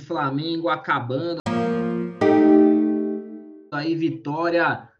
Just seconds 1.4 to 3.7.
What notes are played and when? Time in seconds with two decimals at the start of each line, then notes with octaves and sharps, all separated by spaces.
1.46 F3 A#3
2.21 A3 D#4 G4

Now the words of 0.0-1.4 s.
Flamengo acabando